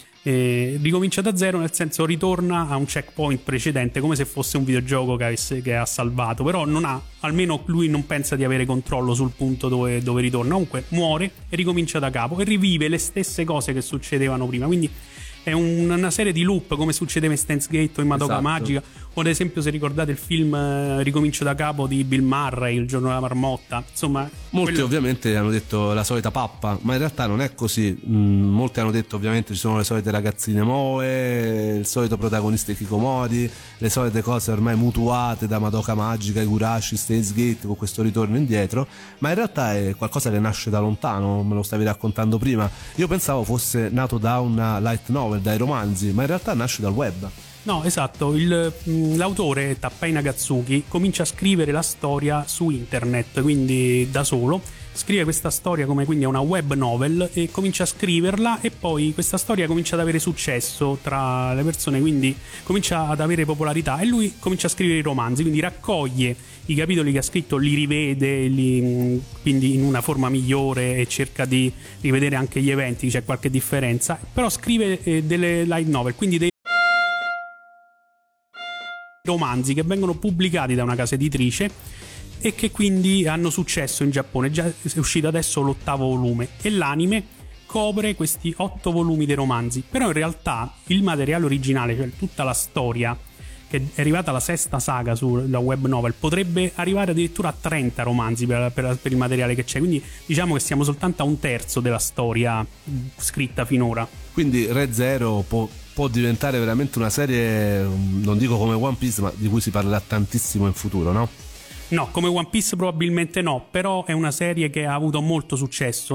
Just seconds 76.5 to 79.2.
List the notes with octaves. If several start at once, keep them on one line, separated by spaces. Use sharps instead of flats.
F5
F5